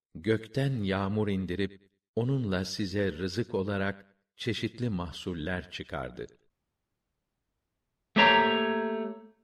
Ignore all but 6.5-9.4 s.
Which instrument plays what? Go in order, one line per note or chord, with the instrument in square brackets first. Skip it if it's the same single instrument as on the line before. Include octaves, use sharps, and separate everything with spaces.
[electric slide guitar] A3 A#3 G4 C5 C#5 A#5